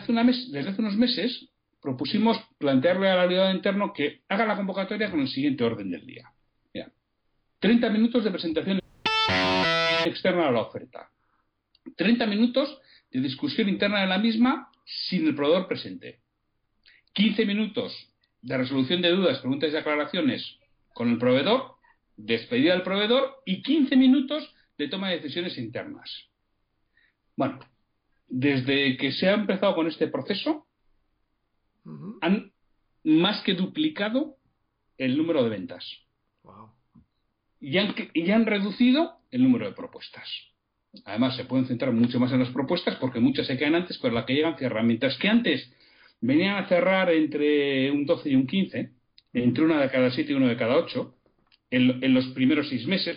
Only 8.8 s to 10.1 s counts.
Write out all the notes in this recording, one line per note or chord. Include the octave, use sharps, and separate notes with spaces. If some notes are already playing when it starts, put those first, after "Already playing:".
A4
F#2
B4 E5